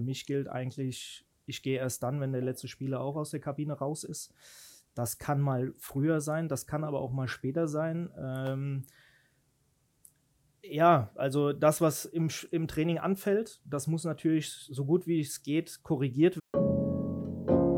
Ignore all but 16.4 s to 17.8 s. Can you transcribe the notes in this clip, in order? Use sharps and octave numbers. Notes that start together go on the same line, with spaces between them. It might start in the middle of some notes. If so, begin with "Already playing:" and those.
F#1 F2 C#3 G#3 C#5
C#2 C#3 F3 A#3 C5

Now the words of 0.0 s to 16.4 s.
mich gilt eigentlich, ich gehe erst dann, wenn der letzte Spieler auch aus der Kabine raus ist. Das kann mal früher sein, das kann aber auch mal später sein. Ähm, ja, also das, was im, im Training anfällt, das muss natürlich so gut wie es geht korrigiert